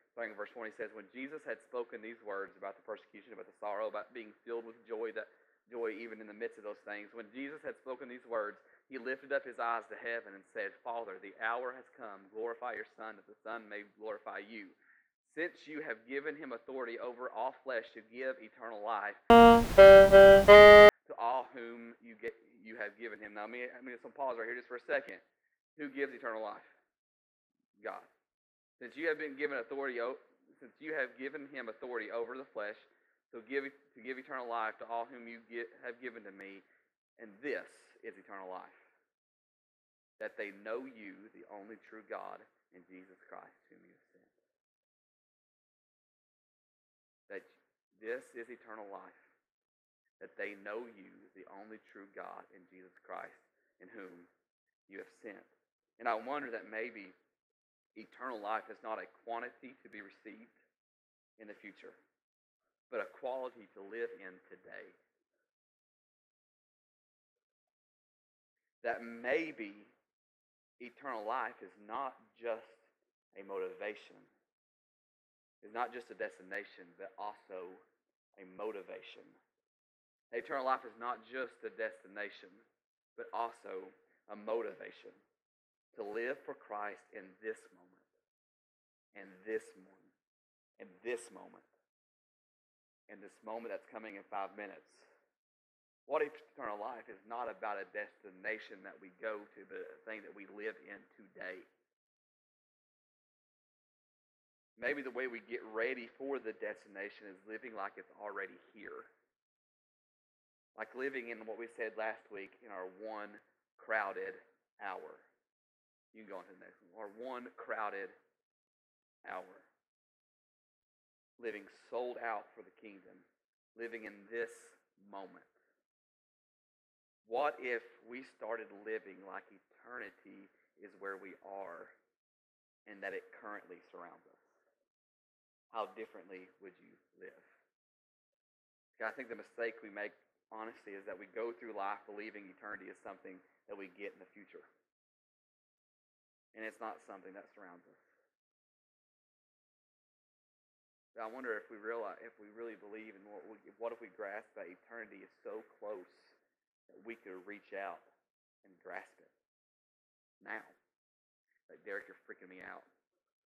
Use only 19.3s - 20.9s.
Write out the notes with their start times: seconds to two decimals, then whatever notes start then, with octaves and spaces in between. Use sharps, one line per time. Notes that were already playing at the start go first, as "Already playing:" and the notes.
Already playing: A#3
19.78 G3
20.12 G3
20.48 G#3